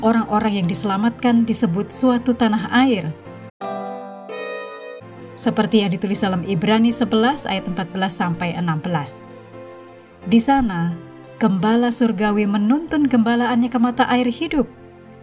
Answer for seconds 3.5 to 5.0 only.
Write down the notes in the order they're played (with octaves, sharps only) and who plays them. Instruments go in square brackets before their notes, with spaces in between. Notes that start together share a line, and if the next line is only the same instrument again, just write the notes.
[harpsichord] G3 [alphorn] B3 [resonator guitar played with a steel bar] E5 G5
[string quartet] C#4 D#5 [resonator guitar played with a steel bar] A4 [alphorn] B4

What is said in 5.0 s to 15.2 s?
seperti yang ditulis dalam Ibrani 11 ayat 14 sampai 16. Di sana, gembala surgawi menuntun gembalaannya ke mata air hidup.